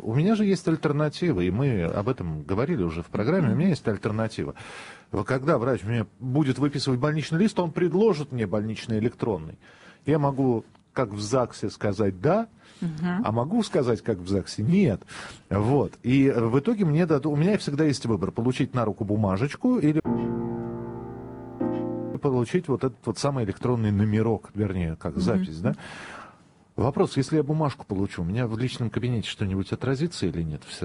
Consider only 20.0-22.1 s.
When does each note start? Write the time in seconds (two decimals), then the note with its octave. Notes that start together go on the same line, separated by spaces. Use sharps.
20.05 C2 A#2 F3 A#3
21.60 A#2 F3 C4 D#4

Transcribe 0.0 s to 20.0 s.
У меня же есть альтернатива, и мы об этом говорили уже в программе, у меня есть альтернатива. Когда врач мне будет выписывать больничный лист, он предложит мне больничный электронный. Я могу, как в ЗАГСе, сказать «да», а могу сказать, как в ЗАГСе, нет. Вот. И в итоге мне дадут, у меня всегда есть выбор, получить на руку бумажечку или